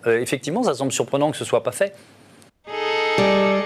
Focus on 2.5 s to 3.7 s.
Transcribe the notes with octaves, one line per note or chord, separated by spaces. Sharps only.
D#4 G#4 A4
G3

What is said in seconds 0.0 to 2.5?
effectivement, ça semble surprenant que ce soit pas fait.